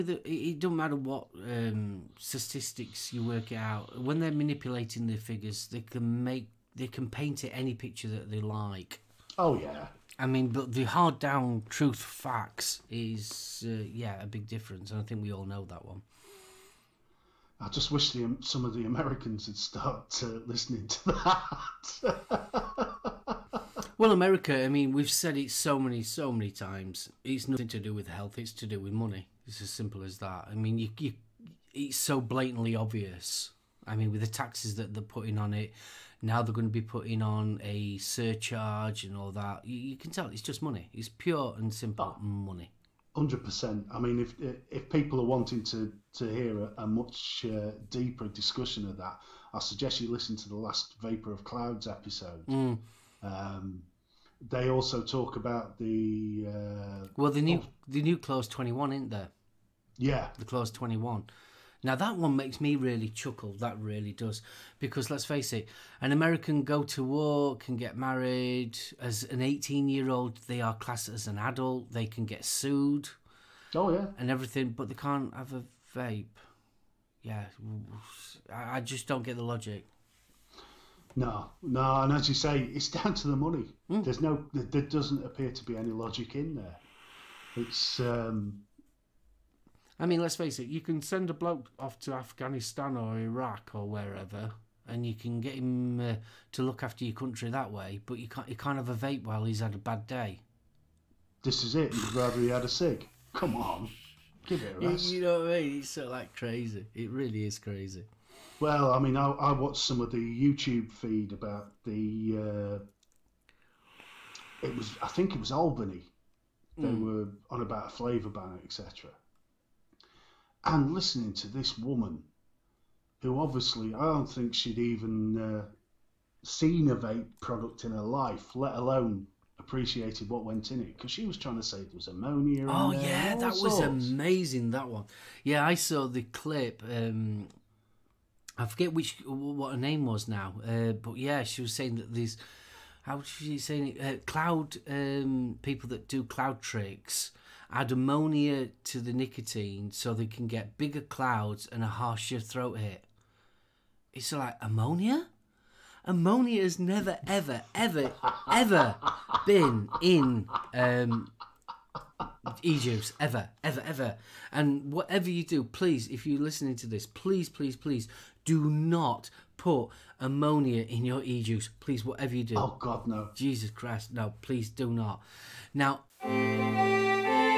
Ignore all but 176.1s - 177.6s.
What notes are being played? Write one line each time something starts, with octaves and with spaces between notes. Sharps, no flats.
A2 A3 C4 G4
G4
C4 A4